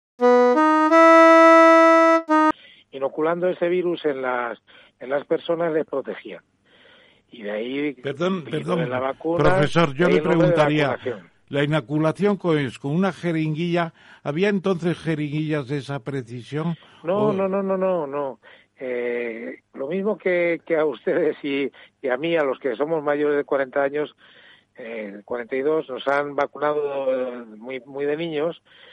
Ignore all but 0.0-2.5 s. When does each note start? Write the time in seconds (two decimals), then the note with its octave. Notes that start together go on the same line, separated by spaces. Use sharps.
0.21 B3
0.55 D#4
0.90 E4
2.30 D#4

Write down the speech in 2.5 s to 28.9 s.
inoculando ese virus en las en las personas les protegía. Y de ahí Perdón, perdón, de la vacuna, profesor, yo le preguntaría, vacunación. La inoculación con, una jeringuilla, ¿había entonces jeringuillas de esa precisión? No, O- no, no, no, no, no. Eh, lo mismo que, que a ustedes y, y a mí, a los que somos mayores de 40 años, eh, 42, nos han vacunado eh, muy, muy de niños,